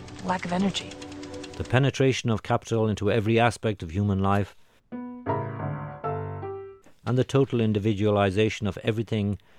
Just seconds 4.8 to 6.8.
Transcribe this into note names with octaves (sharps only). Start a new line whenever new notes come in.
B3
A1 C#3 A#4 E5 A#5 B5
G#1 D2
G1 A4 F5 E6
G4